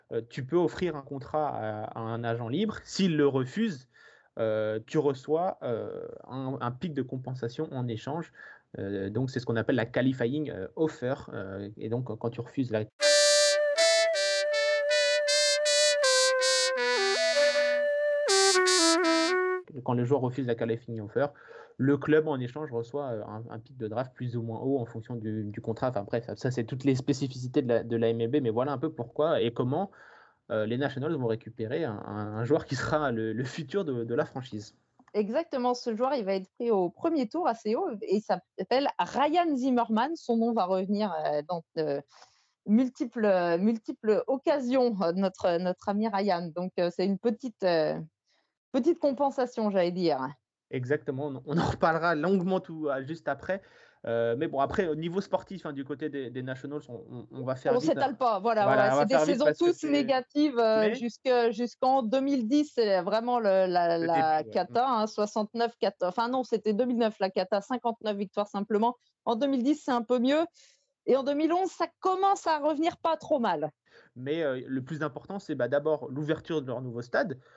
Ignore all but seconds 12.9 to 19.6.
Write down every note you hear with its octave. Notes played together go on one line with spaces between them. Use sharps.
G4 D5
A4 E5
G4 D5
A4
B4
C5
B4
G4 C5
F#4
B3 B4
G4
E5
D5
D5
C4 G4
F#4
D4
E4
F#4
C4 E4
F#4